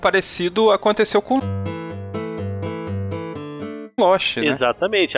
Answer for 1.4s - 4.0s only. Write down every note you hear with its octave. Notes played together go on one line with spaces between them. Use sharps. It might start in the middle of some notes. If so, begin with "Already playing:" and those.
G2
E3 A3
G2
E3 A3
G2
E3 A3
G2
E3 A3
D3
A3 D4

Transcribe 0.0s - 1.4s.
parecido aconteceu com